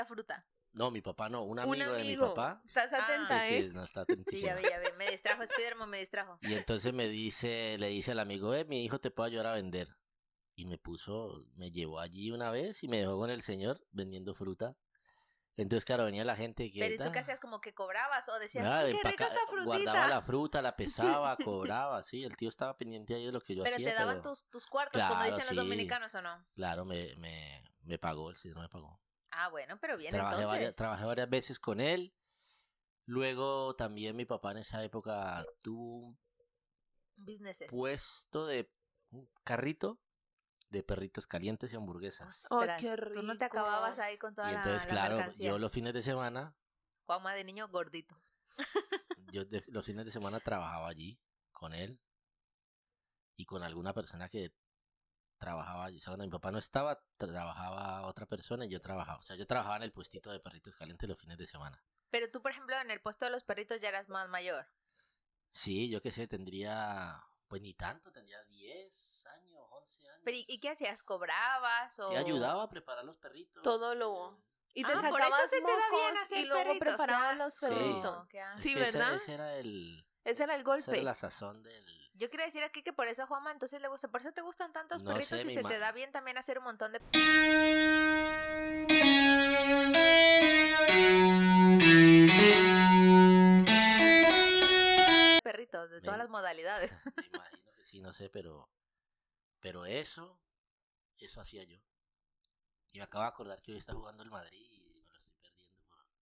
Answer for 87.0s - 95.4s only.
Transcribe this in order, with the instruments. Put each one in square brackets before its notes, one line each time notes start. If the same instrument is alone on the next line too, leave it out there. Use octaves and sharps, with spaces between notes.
[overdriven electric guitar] D#4
D#4
C#4
E4
D#4
F#3
E3
F#3
G#3
F#3
A3
E4
E4
F#4
F#4
F#4
E4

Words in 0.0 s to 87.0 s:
fruta. No, mi papá no, un amigo, Un de mi papá. Estás Ah. atenta, Sí, ¿eh? sí, no está Sí, atentísimo. ya vi, ya vi. Me distrajo, Spiderman me distrajo. Y entonces me dice, le dice al amigo, eh, mi hijo te puede ayudar a vender. Y me puso, me llevó allí una vez y me dejó con el señor vendiendo fruta. Entonces, claro, venía la gente que... Pero ¿y tú "Ah, qué hacías? Como que cobrabas o decías, ah, "Uy, qué rica esta frutita. Guardaba la fruta, la pesaba, cobraba, sí. El tío estaba pendiente ahí de lo que yo pero hacía. te daban pero, tus, tus cuartos, como dicen sí. los dominicanos, ¿o no? Claro, me, me, me pagó, el señor me pagó. Ah, bueno, pero bien, trabajé, entonces. varias, trabajé varias veces con él. Luego también mi papá en esa época tuvo un Businesses. puesto de un carrito de perritos calientes y hamburguesas. Ostras, qué Tú no te rico. acababas ahí con toda y la- entonces, la, claro, mercancía. yo los fines de semana, Juanma de niño gordito. yo de- los fines de semana trabajaba allí con él y con alguna persona que trabajaba allí. O sea, cuando mi papá no estaba, trabajaba otra persona y yo trabajaba. O sea, yo trabajaba en el puestito de perritos calientes los fines de semana. Pero tú, por ejemplo, en el puesto de los perritos ya eras más mayor. Sí, yo qué sé, tendría, pues ni tanto, tendría 10 años, 11 años. Pero ¿y, qué hacías? ¿Cobrabas o...? Sí, ayudaba a preparar los perritos. Todo lo- eh, Y te Ah, por sacabas eso se te da bien hacer y luego perritos, preparaban los perritos. Es Sí, que ¿verdad? Ese, era el, Ese era el esa golpe. era la sazón del... Yo quiero decir aquí que por eso a Juanma entonces le gusta, por eso te gustan tantos No perritos sé, y se te da bien también hacer un montón de